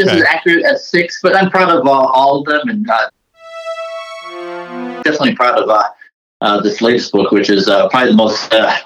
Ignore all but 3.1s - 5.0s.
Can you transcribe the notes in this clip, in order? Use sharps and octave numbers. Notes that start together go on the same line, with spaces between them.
E5
C#6
F3
B3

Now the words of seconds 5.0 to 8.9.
definitely proud of uh, uh, this latest book, which is probably the most